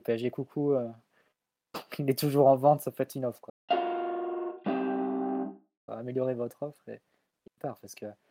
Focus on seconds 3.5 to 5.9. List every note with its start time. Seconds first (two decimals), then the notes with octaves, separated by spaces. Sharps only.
3.71 F4 F#4 A#4 D#5 F5
4.66 G3 C4 D#4 G4 E5